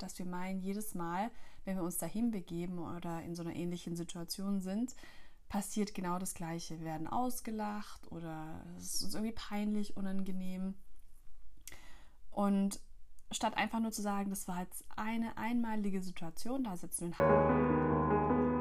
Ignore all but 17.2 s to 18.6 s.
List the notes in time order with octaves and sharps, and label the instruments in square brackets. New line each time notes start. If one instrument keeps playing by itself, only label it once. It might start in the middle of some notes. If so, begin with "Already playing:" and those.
Already playing: [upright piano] D#2 D#3 B4 C#5
G#3
B3
D#3
D#2
G#3
B3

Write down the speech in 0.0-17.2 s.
dass wir meinen, jedes Mal, wenn wir uns dahin begeben oder in so einer ähnlichen Situation sind, passiert genau das Gleiche. Wir werden ausgelacht oder es ist uns irgendwie peinlich, unangenehm. Und statt einfach nur zu sagen, das war jetzt eine einmalige Situation, da setzen wir einen